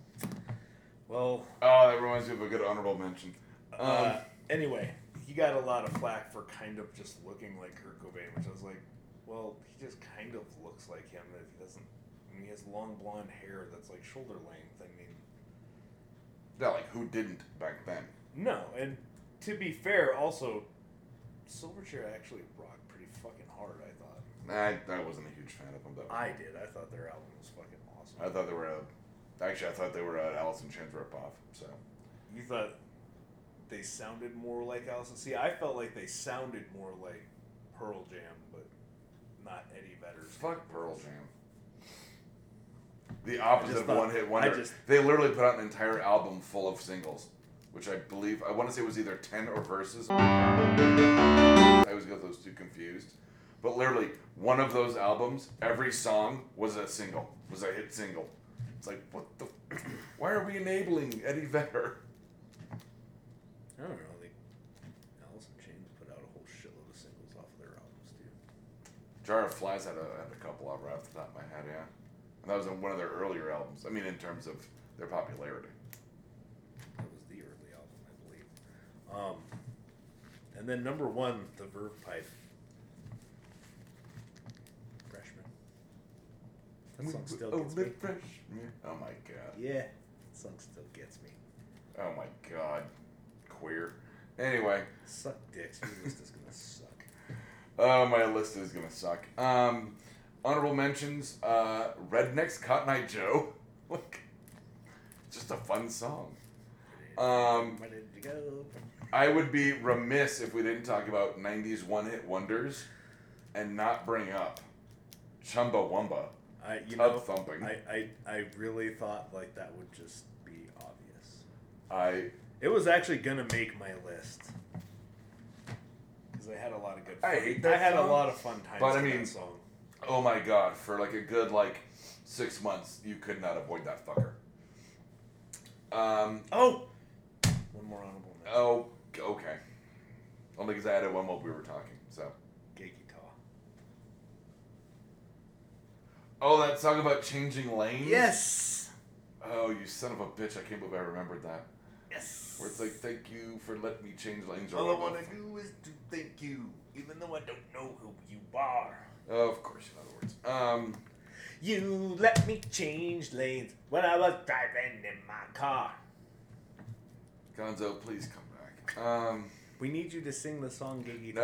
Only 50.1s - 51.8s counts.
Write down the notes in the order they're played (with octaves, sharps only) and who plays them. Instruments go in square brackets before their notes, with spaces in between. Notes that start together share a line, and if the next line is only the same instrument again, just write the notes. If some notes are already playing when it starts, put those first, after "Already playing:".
Already playing: [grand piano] G3
G2
A1
A3
D3
D3
D2
D4
G3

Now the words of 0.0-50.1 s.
Well, Oh, that reminds me of a good honorable mention. Um, uh, anyway, he got a lot of flack for kind of just looking like Kurt Cobain, which I was like, well, he just kind of looks like him. If he doesn't, I mean, he has long blonde hair that's like shoulder length. I mean, yeah, like who didn't back then? no. And to be fair, also, Silverchair actually rocked pretty fucking hard. I thought. I, I wasn't a huge fan of them though. I did. I thought their album was fucking awesome. I thought they were a. Actually, I thought they were an Alice in Chains ripoff. So You thought they sounded more like Allison? See, I felt like they sounded more like Pearl Jam, but not Eddie Vedder's. fuck Pearl Jam. The opposite of thought- one hit wonder. I just- they literally put out an entire album full of singles, which I believe I want to say it was either ten or verses.